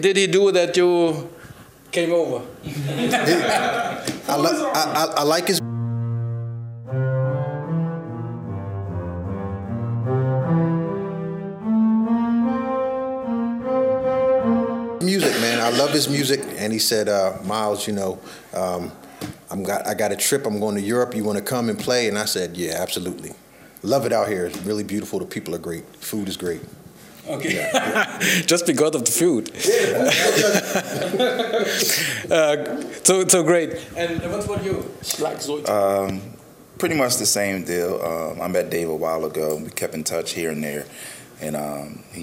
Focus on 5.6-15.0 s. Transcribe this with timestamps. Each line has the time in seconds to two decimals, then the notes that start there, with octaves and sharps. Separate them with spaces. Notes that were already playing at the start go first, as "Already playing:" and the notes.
Already playing: A#2
6.85 C3
7.25 D3
7.64 E3
8.05 A#2
8.44 G2
8.85 F2
9.24 G2
9.65 A#2
10.04 C3
10.43 E3
10.84 G3
11.63 A3
12.03 A#3
12.43 C4
13.22 A#3
13.62 C4
14.02 C4
14.42 A#3